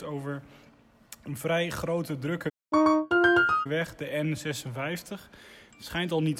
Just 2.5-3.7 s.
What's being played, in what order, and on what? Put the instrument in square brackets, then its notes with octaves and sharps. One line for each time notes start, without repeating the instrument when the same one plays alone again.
[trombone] D#4 [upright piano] C#6
[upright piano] C#6
[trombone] F4 [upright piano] F6
[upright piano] G6
F6
D#6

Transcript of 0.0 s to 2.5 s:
over een vrij grote drukke